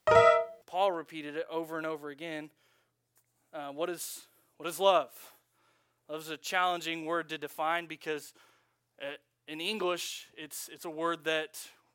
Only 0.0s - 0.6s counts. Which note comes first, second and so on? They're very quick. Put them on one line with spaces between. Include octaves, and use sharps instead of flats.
D#5 A#4 E5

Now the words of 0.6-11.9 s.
Paul repeated it over and over again. Uh, what is what is love? Love is a challenging word to define because in English, it's it's a word that